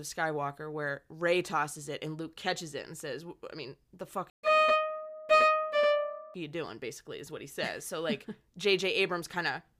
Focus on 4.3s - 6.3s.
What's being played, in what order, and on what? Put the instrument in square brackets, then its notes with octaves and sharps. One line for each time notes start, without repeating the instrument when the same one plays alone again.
[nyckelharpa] D#5
D#5
D5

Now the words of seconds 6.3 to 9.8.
are you doing?" Basically, is what he says. So like, J.J. Abrams kind of